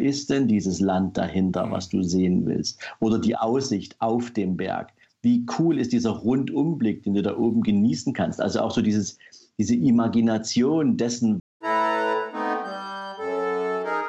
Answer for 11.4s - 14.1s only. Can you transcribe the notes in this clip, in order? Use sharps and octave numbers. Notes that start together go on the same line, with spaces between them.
A2 E4 A4 B4 A#5
A3 B3 C4 D#4
G3 G6
F#2 A4
D#4 G#4 A#4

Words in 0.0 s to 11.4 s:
ist denn dieses Land dahinter, was du sehen willst? Oder die Aussicht auf dem Berg? Wie cool ist dieser Rundumblick, den du da oben genießen kannst? Also auch so dieses, diese Imagination dessen,